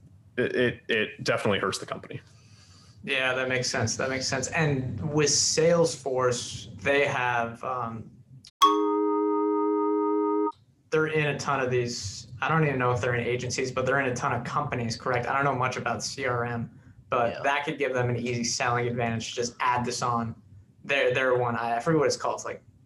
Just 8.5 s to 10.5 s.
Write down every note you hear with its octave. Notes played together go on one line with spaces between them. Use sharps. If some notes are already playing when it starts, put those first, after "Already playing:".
D#4 G#4 C#6